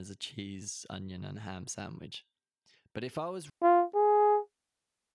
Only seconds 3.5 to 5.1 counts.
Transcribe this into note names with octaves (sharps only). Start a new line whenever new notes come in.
F4
G#4